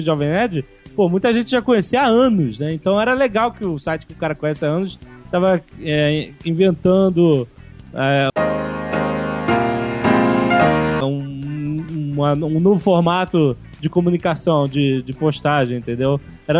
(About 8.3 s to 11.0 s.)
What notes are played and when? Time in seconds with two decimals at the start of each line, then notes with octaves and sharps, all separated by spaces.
8.36 D#2 D#3 G#3 C4 D#5
8.91 D#2 D#3 G#3 C4
9.48 C2 A#2 A#3 F5
10.04 C2 A#2 F3 G#3 C4
10.50 F5
10.60 D#2 D#3 A#3 D#5